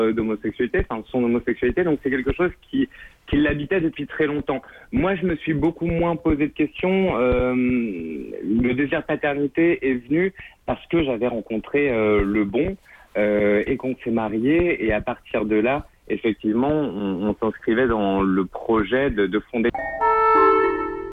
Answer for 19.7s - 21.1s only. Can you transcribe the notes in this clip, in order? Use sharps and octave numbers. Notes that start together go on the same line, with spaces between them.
E5 G5
A4 A#5
D#4 G4 C6
F4